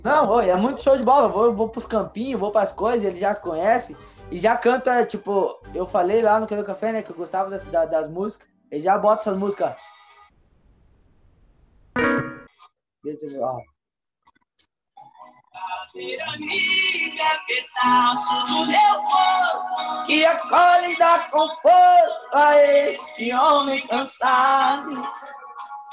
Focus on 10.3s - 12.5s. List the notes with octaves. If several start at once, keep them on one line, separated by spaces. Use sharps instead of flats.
B3 C#4 D#4 A#4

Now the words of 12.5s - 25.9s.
Deixa eu ver, ó. Amiga, pedaço do meu corpo Que acolhe e dá conforto a este homem cansado.